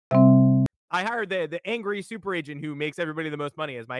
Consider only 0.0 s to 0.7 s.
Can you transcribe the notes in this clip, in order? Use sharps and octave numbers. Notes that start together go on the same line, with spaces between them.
C3 G3 C4 E5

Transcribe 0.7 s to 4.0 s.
I hired the the angry super agent who makes everybody the most money as my